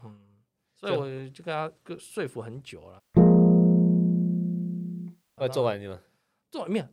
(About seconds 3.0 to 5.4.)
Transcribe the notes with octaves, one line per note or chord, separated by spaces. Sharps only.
F3 G#3 A#3